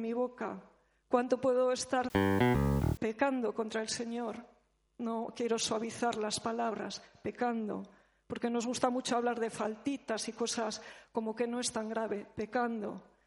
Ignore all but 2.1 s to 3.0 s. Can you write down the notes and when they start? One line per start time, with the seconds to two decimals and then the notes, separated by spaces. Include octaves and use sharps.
2.15 G2
2.40 B2
2.54 C#2
2.82 D#1